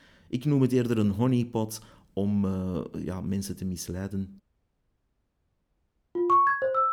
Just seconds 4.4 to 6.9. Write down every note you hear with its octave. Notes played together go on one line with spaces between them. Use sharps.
F4
C#6
G#6
C5
E6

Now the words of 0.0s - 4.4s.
Ik noem het eerder een honeypot om uh, ja, mensen te misleiden.